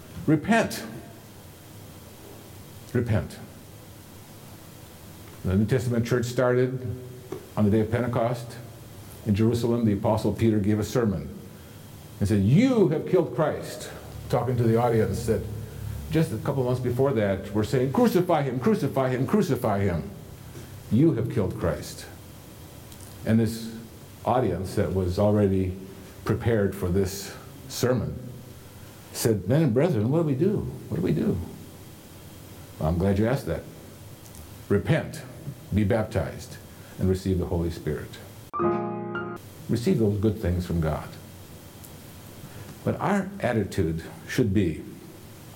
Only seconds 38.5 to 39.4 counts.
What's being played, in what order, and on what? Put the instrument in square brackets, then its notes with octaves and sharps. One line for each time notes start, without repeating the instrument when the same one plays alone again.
[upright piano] D6
A#2 F3 G#3 D#6
F6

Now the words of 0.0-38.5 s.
Repent. Repent. The New Testament church started on the day of Pentecost in Jerusalem. The Apostle Peter gave a sermon and said, You have killed Christ, talking to the audience that just a couple months before that we were saying, Crucify him, crucify him, crucify him. You have killed Christ. And this audience that was already prepared for this sermon said, Men and brethren, what do we do? What do we do? Well, I'm glad you asked that. Repent, be baptized, and receive the Holy Spirit.